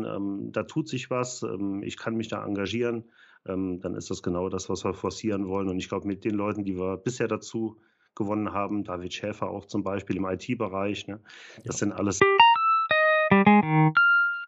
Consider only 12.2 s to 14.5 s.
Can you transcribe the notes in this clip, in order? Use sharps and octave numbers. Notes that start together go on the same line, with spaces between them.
G4
A#5
E6
D#5
G3
G#3
D#3
F6